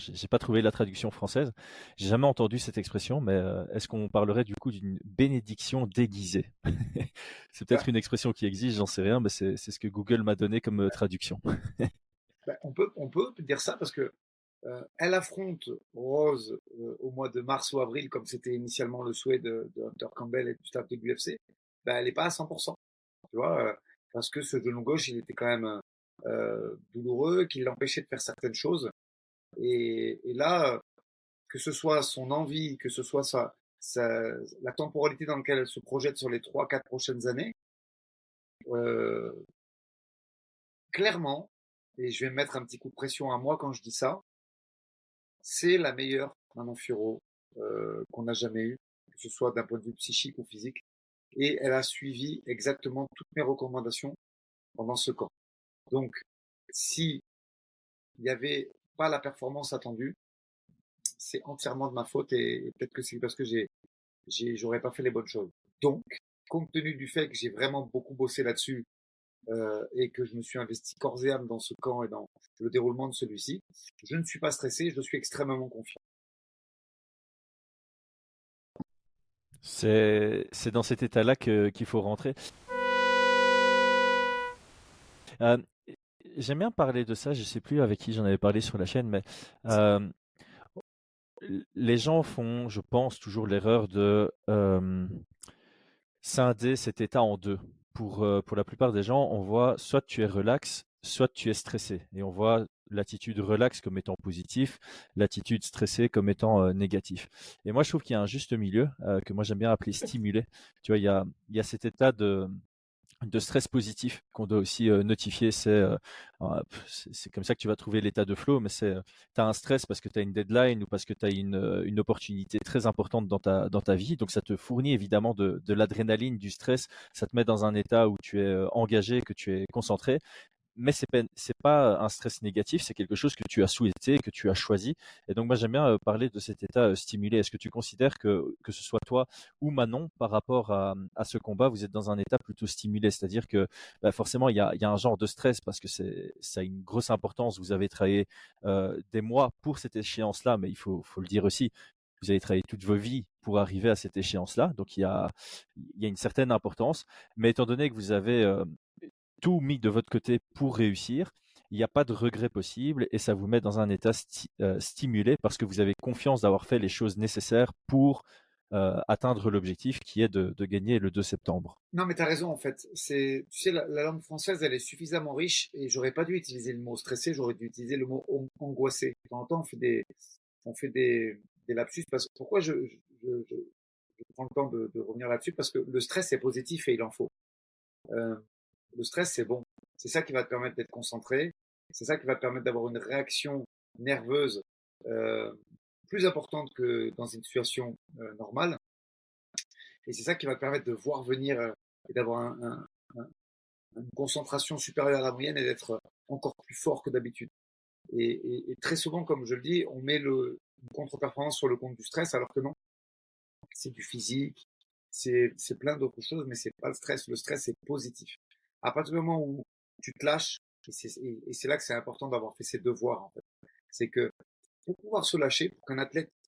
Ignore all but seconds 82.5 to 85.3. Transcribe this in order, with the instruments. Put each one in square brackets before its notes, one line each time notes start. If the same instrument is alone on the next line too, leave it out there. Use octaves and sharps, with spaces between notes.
[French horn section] G3 B3 C5 [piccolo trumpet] B4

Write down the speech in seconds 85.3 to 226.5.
Euh, j'aime bien parler de ça, je ne sais plus avec qui j'en avais parlé sur la chaîne, mais euh, les gens font, je pense, toujours l'erreur de euh, scinder cet état en deux. Pour, pour la plupart des gens, on voit soit tu es relax, soit tu es stressé. Et on voit l'attitude relax comme étant positif, l'attitude stressée comme étant euh, négatif. Et moi, je trouve qu'il y a un juste milieu euh, que moi j'aime bien appeler stimulé. Tu vois, il y a, il y a cet état de de stress positif qu'on doit aussi euh, notifier. C'est c'est comme ça que tu vas trouver l'état de flow, mais c'est tu as un stress parce que tu as une deadline ou parce que tu as une, une opportunité très importante dans ta, dans ta vie. Donc ça te fournit évidemment de, de l'adrénaline, du stress. Ça te met dans un état où tu es engagé, que tu es concentré mais c'est pas pas un stress négatif, c'est quelque chose que tu as souhaité, que tu as choisi. Et donc moi j'aime bien euh, parler de cet état euh, stimulé. Est-ce que tu considères que que ce soit toi ou Manon par rapport à, à ce combat, vous êtes dans un état plutôt stimulé, c'est-à-dire que bah, forcément il y a, y a un genre de stress parce que c'est ça a une grosse importance. Vous avez travaillé euh, des mois pour cette échéance-là, mais il faut faut le dire aussi. Vous avez travaillé toute vos vies pour arriver à cette échéance-là, donc il y a, y a une certaine importance. Mais étant donné que vous avez euh, tout mis de votre côté pour réussir, il n'y a pas de regret possible et ça vous met dans un état euh, stimulé parce que vous avez confiance d'avoir fait les choses nécessaires pour euh, atteindre l'objectif qui est de, gagner le 2 septembre. Non, mais tu as raison en fait. Tu sais, la, langue française, elle est suffisamment riche et j'aurais pas dû utiliser le mot stressé, j'aurais dû utiliser le mot angoissé. De temps en temps, on fait des, lapsus. Parce, pourquoi je, prends le temps de, de revenir là-dessus? Parce que le stress est positif et il en faut. Euh, le stress, c'est bon. C'est ça qui va te permettre d'être concentré. C'est ça qui va te permettre d'avoir une réaction nerveuse euh, plus importante que dans une situation euh, normale. Et c'est ça qui va te permettre de voir venir euh, et d'avoir un, un, une concentration supérieure à la moyenne et d'être encore plus fort que d'habitude. Et, très souvent, comme je le dis, on met le, contre-performance sur le compte du stress, alors que non. C'est du physique, c'est plein d'autres choses, mais c'est pas le stress. Le stress est positif à partir du moment où tu te lâches, et c'est là que c'est important d'avoir fait ses devoirs, en fait. C'est que pour pouvoir se lâcher, pour qu'un athlète,